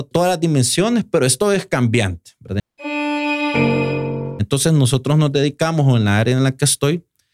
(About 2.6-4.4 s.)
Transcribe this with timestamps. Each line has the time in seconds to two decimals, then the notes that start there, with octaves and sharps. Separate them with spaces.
2.82 D4 D#7
3.54 F#1 A#3 D7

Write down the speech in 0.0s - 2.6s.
todas las dimensiones, pero esto es cambiante, ¿verdad?